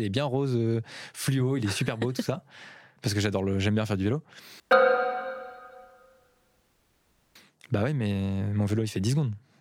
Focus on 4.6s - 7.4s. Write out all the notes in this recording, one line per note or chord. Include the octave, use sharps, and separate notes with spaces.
B4 C5 F#5 D#6 F6